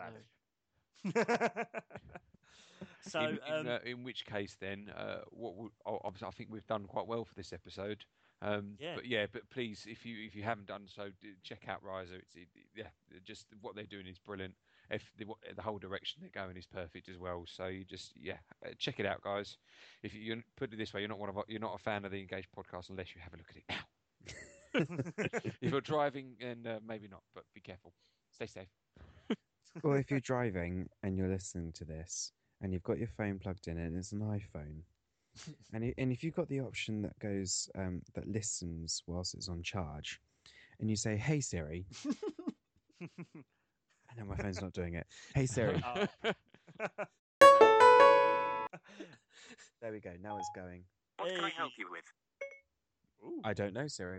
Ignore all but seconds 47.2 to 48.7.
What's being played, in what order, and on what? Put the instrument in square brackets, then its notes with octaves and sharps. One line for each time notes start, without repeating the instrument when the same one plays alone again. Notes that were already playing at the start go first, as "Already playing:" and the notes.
[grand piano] C#5
A4
B4
C#5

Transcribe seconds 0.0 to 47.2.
no. so in, in, um, uh, in which case, then, uh, what would, oh, I think we've done quite well for this episode. Um, Yeah. But yeah, but please, if you if you haven't done so, check out Risa. It's it, yeah, just what they're doing is brilliant. If the, what- the whole direction they're going is perfect as well. So you just yeah, uh, check it out, guys. If you you put it this way, you're not one of you're not a fan of the Engaged podcast unless you have a look at it now. if you're driving, and uh, maybe not, but be careful. Stay safe. Well, if you're driving and you're listening to this and you've got your phone plugged in and it's an iPhone, and you, and if you've got the option that goes um, that listens whilst it's on charge, and you say, "Hey Siri," I know my phone's not doing it. Hey Siri, oh,